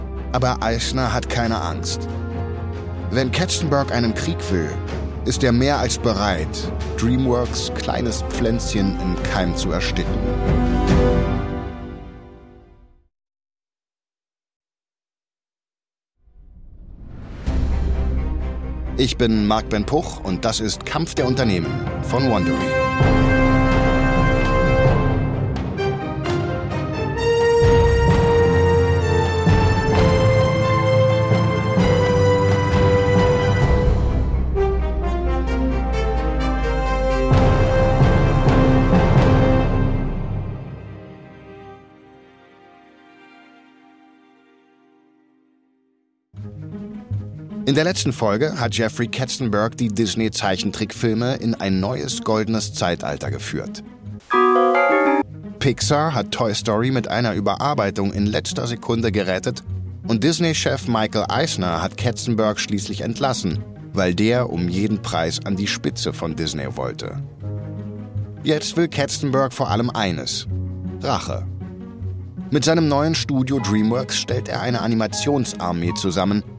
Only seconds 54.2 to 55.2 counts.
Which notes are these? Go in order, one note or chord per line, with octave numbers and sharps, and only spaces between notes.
B3 F#4 B5 D6 D#6 G#6
B4 C5 F5
C#5 G#5 A5 D#6 F6 C7
D4 D#4 G4
C#4 D4 G#5 A#5